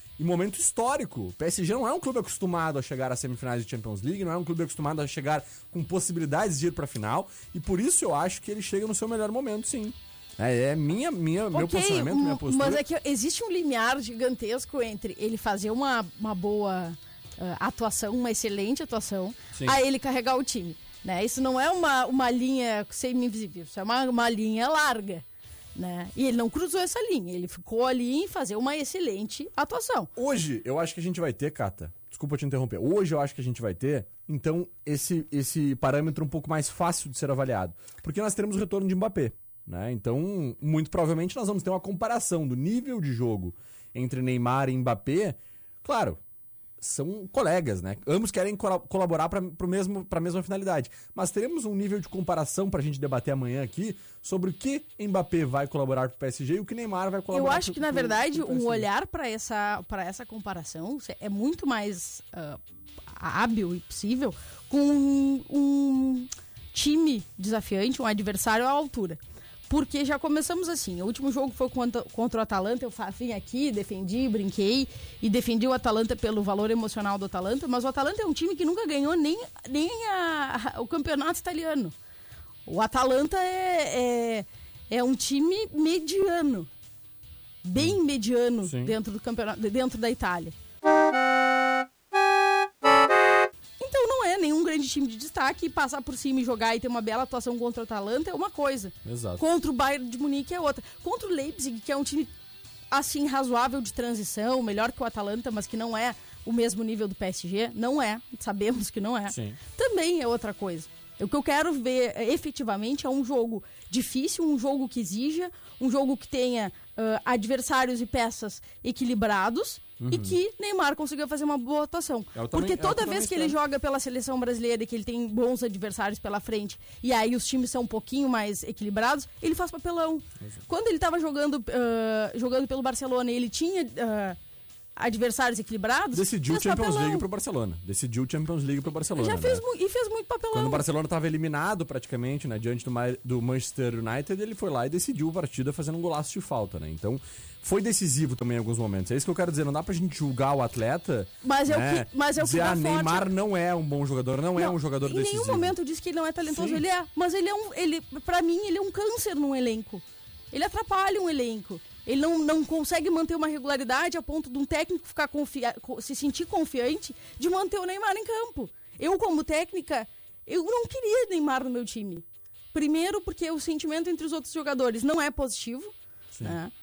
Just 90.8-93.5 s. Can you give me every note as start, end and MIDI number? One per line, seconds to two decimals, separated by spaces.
90.85 91.09 63
90.85 91.09 67
91.12 91.81 60
91.12 91.81 78
92.14 92.63 67
92.14 92.63 80
92.84 93.05 61
92.84 93.05 69
92.84 93.05 74
92.84 93.05 83
92.84 93.05 88
93.09 93.44 66
93.09 93.44 68
93.09 93.44 72
93.09 93.44 75